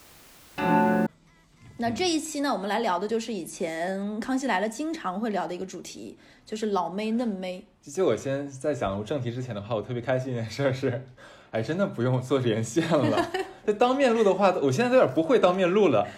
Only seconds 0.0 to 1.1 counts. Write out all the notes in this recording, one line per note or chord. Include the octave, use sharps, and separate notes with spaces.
C3 F3 F#3 A3 D4 A5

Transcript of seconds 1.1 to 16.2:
那这一期呢，我们来聊的就是以前康熙来了经常会聊的一个主题，就是老妹嫩妹。就我先在讲正题之前的话，我特别开心一件事是，哎，真的不用做连线了。就当面录的话，我现在有点不会当面录了。